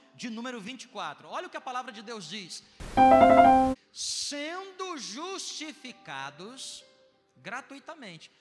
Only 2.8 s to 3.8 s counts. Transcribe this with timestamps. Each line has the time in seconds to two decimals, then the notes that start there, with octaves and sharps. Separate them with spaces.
2.97 C4 G5
3.11 E5
3.21 C4 F5
3.30 E5
3.37 F5
3.44 C4 G5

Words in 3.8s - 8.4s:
sendo justificados gratuitamente.